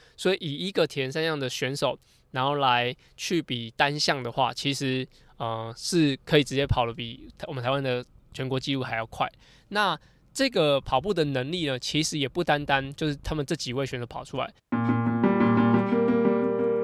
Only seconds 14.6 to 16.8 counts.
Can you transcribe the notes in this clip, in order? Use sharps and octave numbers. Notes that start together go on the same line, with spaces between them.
A#2
A#2
A#2
G3
A#2
A#2
G3
A#3
A#3
G3
A#3
A#3